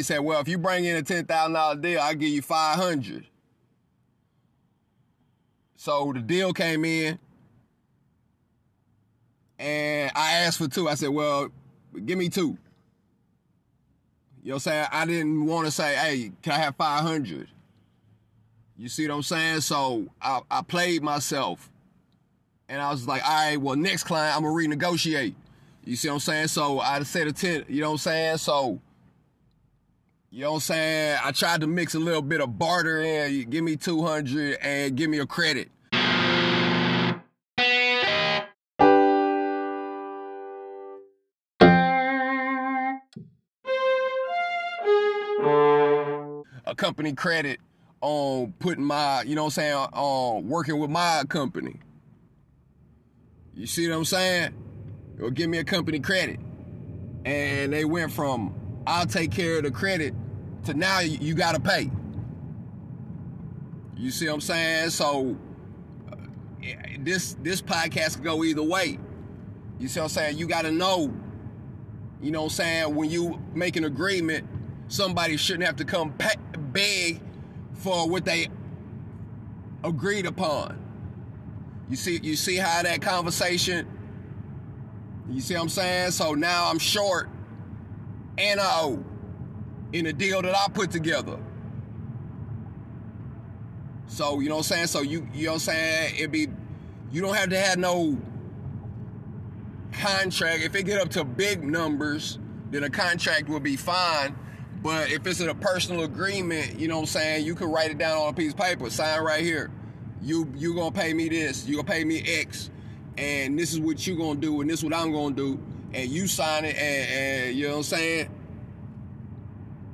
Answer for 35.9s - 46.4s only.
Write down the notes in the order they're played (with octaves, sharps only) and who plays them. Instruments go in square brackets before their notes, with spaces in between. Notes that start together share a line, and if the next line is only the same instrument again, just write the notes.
[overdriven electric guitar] B2 F3
B3
G4 D#5
[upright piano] D4 G4 B4
[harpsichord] F2 [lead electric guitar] C4
[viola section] C5
F5
G#4
D3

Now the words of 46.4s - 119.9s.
a company credit on putting my, you know what I'm saying, on working with my company. You see what I'm saying? Or give me a company credit. And they went from, I'll take care of the credit to now you, got to pay. You see what I'm saying? So uh, this this podcast can go either way. You see what I'm saying? You got to know. You know what I'm saying? When you make an agreement, somebody shouldn't have to come beg for what they agreed upon. You see, you see how that conversation. You see what I'm saying? So now I'm short and I owe in a deal that I put together. So you know what I'm saying? So you you know what I'm saying? It be you don't have to have no contract. If it get up to big numbers, then a contract will be fine. But if it's in a personal agreement, you know what I'm saying, you can write it down on a piece of paper, sign right here. You you gonna pay me this, you gonna pay me X, and this is what you gonna do, and this is what I'm gonna do, and you sign it, and, and you know what I'm saying.